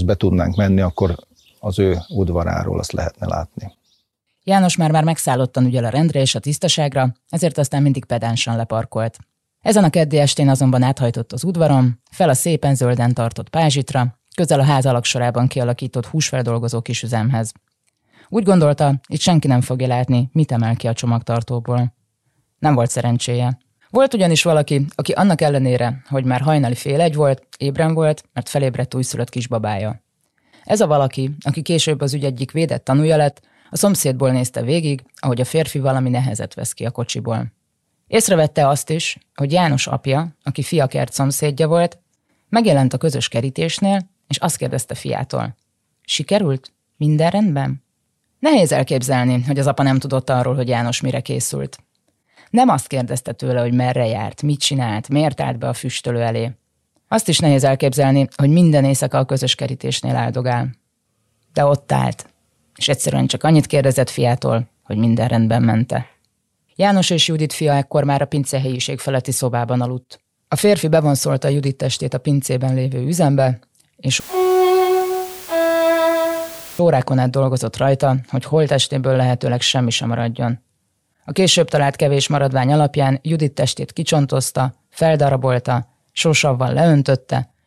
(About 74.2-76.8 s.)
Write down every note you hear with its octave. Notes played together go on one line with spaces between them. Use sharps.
F#4
E4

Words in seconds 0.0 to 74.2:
be tudnánk menni, akkor az ő udvaráról azt lehetne látni. János már már megszállottan ügyel a rendre és a tisztaságra, ezért aztán mindig pedánsan leparkolt. Ezen a keddi estén azonban áthajtott az udvaron, fel a szépen zölden tartott pázsitra, közel a ház alaksorában kialakított húsfeldolgozó kisüzemhez. Úgy gondolta, itt senki nem fogja látni, mit emel ki a csomagtartóból. Nem volt szerencséje. Volt ugyanis valaki, aki annak ellenére, hogy már hajnali fél egy volt, ébren volt, mert felébredt újszülött kisbabája. Ez a valaki, aki később az ügy egyik védett tanúja lett, a szomszédból nézte végig, ahogy a férfi valami nehezet vesz ki a kocsiból. Észrevette azt is, hogy János apja, aki fiakert szomszédja volt, megjelent a közös kerítésnél, és azt kérdezte fiától. Sikerült? Minden rendben? Nehéz elképzelni, hogy az apa nem tudott arról, hogy János mire készült. Nem azt kérdezte tőle, hogy merre járt, mit csinált, miért állt be a füstölő elé. Azt is nehéz elképzelni, hogy minden éjszaka a közös kerítésnél áldogál. De ott állt, és egyszerűen csak annyit kérdezett fiától, hogy minden rendben mente. János és Judit fia ekkor már a pince helyiség feletti szobában aludt. A férfi bevonszolta Judit testét a pincében lévő üzembe, és